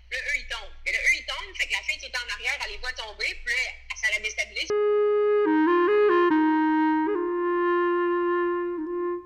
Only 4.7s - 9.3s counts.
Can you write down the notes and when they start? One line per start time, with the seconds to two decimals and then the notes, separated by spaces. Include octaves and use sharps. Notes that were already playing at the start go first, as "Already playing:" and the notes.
Already playing: G#4
5.46 D#4
5.67 F4
5.88 G#4
6.09 F4
6.31 D#4
7.08 G#4
7.15 F4
8.78 D#4
8.87 F4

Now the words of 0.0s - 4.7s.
Là, eux, ils tombent. Mais là, eux, ils tombent. Fait que la fille qui est en arrière, elle les voit tomber. Puis là, ça la déstabilise.